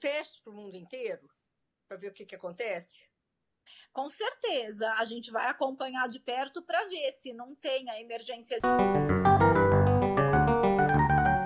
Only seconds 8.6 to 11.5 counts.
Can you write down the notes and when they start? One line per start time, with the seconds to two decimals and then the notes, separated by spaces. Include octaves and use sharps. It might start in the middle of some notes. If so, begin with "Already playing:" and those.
8.64 B3 F#4
8.79 G3
8.95 D3
9.09 F#2
9.25 G1 G4
9.40 E3 A#4
9.55 G2 B4
9.72 G1
9.87 B3
10.02 G3
10.17 C#3 D5
10.33 D2 F#5
10.48 A#3
10.63 G3
10.79 D3 F#5
10.89 G5
10.94 D2 A#5
11.10 D2 G5
11.18 F#5
11.25 F#3 G5